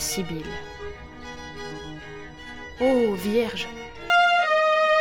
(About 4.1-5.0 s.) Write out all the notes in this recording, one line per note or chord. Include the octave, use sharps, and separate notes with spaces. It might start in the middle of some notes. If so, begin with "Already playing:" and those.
Already playing: F5
D#5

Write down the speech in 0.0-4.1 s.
Sibylle. Ô Vierge,